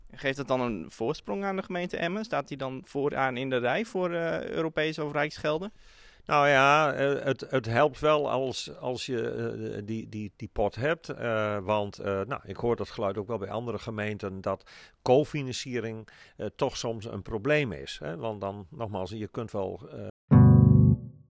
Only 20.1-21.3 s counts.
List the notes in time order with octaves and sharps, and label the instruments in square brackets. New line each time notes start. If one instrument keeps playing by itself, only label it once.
[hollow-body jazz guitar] D2 G2 B2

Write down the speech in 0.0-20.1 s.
Geeft dat dan een voorsprong aan de gemeente Emmen? Staat die dan vooraan in de rij voor uh, Europese of Rijksgelden? Nou ja, eh, het, het helpt wel als, als je uh, die, die, die pot hebt. Uh, want nou, ik hoor dat geluid ook wel bij andere gemeenten dat cofinanciering toch soms een probleem is. Hè? Want dan, nogmaals, je kunt wel